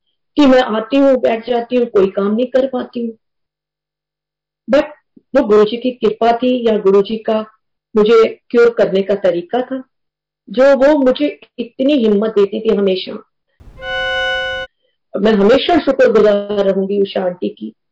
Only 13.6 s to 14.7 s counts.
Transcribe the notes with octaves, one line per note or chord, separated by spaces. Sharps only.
C5 F#5